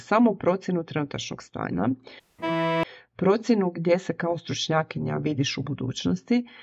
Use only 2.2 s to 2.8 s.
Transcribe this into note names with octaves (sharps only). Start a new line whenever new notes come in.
E3 E4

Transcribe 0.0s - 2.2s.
Samo procjenu trenutačnog stanja,